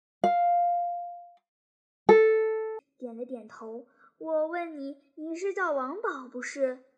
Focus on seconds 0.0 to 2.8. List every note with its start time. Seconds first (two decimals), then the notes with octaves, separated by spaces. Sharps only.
0.24 F5
2.09 A4